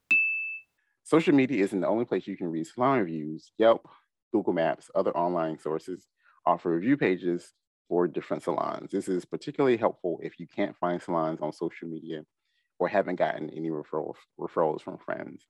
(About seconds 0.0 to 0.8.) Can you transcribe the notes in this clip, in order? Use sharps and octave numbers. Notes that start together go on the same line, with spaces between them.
E7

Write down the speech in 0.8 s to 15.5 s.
Social media isn't the only place you can read salon reviews. Yelp, Google Maps, other online sources offer review pages for different salons. This is particularly helpful if you can't find salons on social media or haven't gotten any referrals referrals from friends.